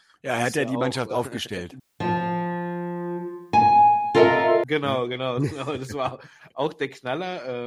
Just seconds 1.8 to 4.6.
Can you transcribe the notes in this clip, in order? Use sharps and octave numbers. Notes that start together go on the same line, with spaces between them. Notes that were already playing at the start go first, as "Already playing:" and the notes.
F3
G#5
F4 A4 A#4 D#5 E5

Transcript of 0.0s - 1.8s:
Ja, er hat ja die auch, Mannschaft äh, aufgestellt.